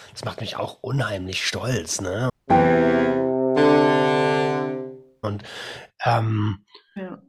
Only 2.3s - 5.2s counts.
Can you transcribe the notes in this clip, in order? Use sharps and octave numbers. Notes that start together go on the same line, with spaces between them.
E2 C3 E3 G5
D3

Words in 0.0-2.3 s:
das macht mich auch unheimlich stolz, ne?